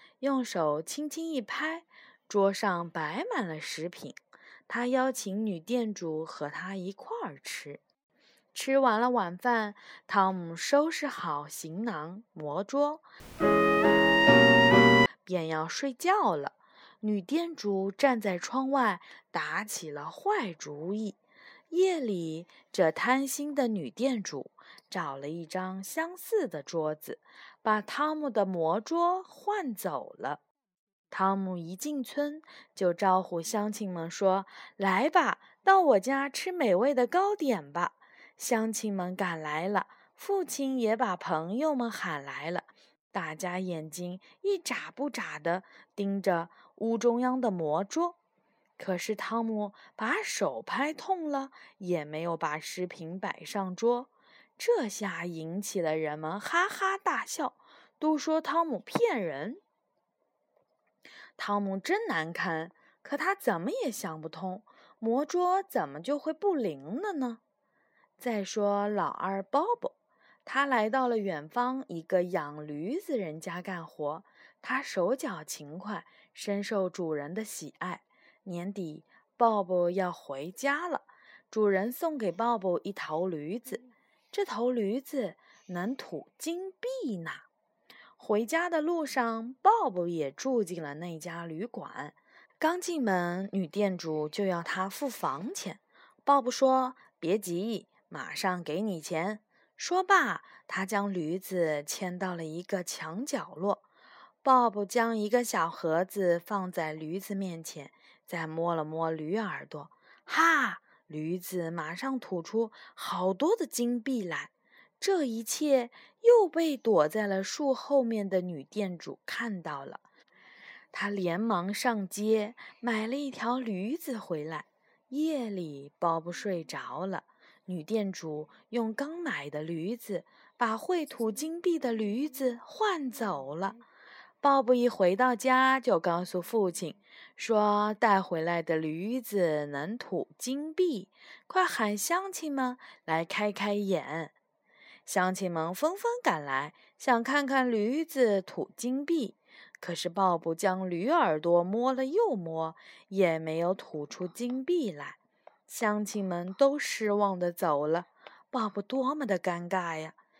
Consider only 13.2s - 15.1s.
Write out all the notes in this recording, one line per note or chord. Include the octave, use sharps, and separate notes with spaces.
E3 G#3 C#4 G#4 D#5
E3 G#3 C#4 G#4 A#5
B2 G3 A#3 C#4
B2 G3 A#3 C#4 B5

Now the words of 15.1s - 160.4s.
便要睡觉了。女店主站在窗外，打起了坏主意。夜里，这贪心的女店主找了一张相似的桌子，把汤姆的魔桌换走了。汤姆一进村，就招呼乡亲们说：“来吧，到我家吃美味的糕点吧。”乡亲们赶来了，父亲也把朋友们喊来了。大家眼睛一眨不眨地盯着屋中央的魔桌。可是汤姆把手拍痛了，也没有把食品摆上桌，这下引起了人们哈哈大笑，都说汤姆骗人。汤姆真难堪，可他怎么也想不通，魔桌怎么就会不灵了呢？再说老二鲍勃，他来到了远方一个养驴子人家干活，他手脚勤快，深受主人的喜爱。年底，鲍勃要回家了。主人送给鲍勃一头驴子，这头驴子能吐金币呢。回家的路上，鲍勃也住进了那家旅馆。刚进门，女店主就要他付房钱。鲍勃说：“别急，马上给你钱。”说罢，他将驴子牵到了一个墙角落。鲍勃将一个小盒子放在驴子面前，再摸了摸驴耳朵，哈！驴子马上吐出好多的金币来。这一切又被躲在了树后面的女店主看到了，她连忙上街买了一条驴子回来。夜里，鲍勃睡着了，女店主用刚买的驴子把会吐金币的驴子换走了。鲍勃一回到家，就告诉父亲说：“带回来的驴子能吐金币，快喊乡亲们来开开眼。”乡亲们纷纷赶来，想看看驴子吐金币。可是鲍勃将驴耳朵摸了又摸，也没有吐出金币来。乡亲们都失望的走了。鲍勃多么的尴尬呀！